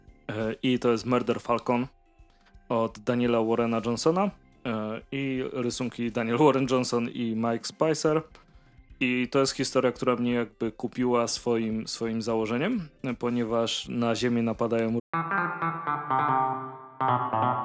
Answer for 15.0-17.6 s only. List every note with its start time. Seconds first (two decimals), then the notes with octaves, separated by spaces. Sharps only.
15.14 E3
15.31 G3
15.38 F3
15.62 E3
15.87 D3
16.10 C3
16.19 D3
16.29 C3
17.01 C3
17.08 B2
17.33 A2
17.42 B2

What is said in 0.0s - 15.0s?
e, i to jest Murder Falcon od Daniela Warrena Johnsona e, i rysunki Daniel Warren Johnson i Mike Spicer. I to jest historia, która mnie jakby kupiła swoim, swoim założeniem, ponieważ na Ziemię napadają